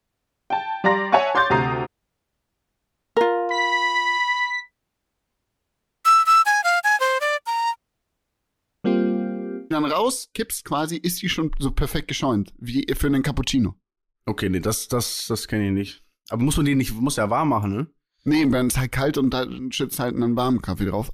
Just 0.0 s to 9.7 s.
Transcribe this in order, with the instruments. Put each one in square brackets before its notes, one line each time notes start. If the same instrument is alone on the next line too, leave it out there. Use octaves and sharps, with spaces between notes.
[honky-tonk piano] G5 A5
G3 D5 A#5 C6 A#6
C#5 E5 F#5 G#5 A5 C#6
C#5 C6 D6 G6 A6
D2 C3 A#5 D#6 C7
[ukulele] F4 A#4
[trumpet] B5 [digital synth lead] B6
[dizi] E6
E6
G#5
F5
G#5
C5
D5
A#5
[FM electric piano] G3 A#3 C4 F4 G4